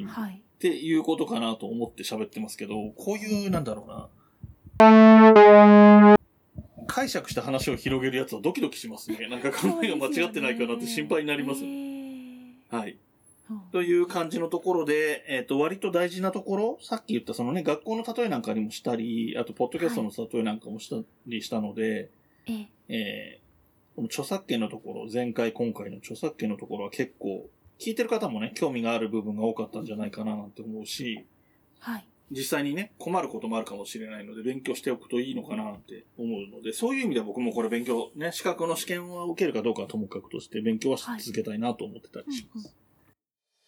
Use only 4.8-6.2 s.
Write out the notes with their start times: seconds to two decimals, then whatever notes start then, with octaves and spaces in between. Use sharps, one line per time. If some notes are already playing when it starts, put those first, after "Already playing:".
Already playing: A3
5.36 G#3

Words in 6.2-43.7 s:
解釈した話を広げるやつはドキドキしますね。なんか考えが間違ってないかなって心配になります。へーはい。うんという感じのところで、えっ、と、割と大事なところ、さっき言ったそのね、学校の例えなんかにもしたり、あと、ポッドキャストの例えなんかもしたりしたので、えええーこの著作権のところ、前回今回の著作権のところは結構、聞いてる方もね、興味がある部分が多かったんじゃないかななんて思うし、はい。実際にね、困ることもあるかもしれないので、勉強しておくといいのかななんて思うので、そういう意味では僕もこれ勉強、ね、資格の試験を受けるかどうかはともかくとして、勉強はし続けたいなと思ってたりします。